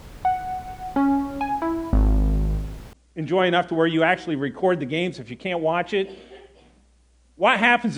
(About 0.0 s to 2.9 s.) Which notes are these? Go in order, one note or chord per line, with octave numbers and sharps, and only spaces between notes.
F#5
C#4
G#5
E4
G#1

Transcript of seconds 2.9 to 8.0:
enjoy enough to where you actually record the games if you can't watch it? What happens